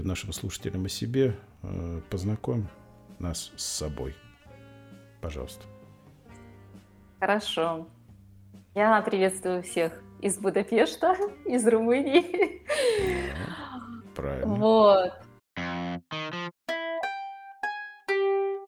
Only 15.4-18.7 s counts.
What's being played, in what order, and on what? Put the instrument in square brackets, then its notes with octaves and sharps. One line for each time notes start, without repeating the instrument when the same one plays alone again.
[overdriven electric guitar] F2
D#3
F3
[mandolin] E4
G5
G#5
G4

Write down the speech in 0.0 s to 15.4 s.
нашим слушателям о себе, э, познакомь нас с собой. Пожалуйста. Хорошо. Я приветствую всех из Будапешта, из Румынии. Правильно. Вот.